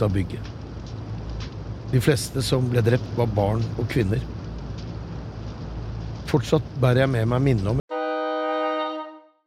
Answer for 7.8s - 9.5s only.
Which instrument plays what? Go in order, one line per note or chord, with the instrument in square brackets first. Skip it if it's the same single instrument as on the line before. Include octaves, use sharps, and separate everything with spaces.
[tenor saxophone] D#4 [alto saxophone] B4 [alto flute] G5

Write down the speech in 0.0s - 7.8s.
av bygget. De fleste som ble drept, var barn og kvinner. Fortsatt bærer jeg med meg minnet om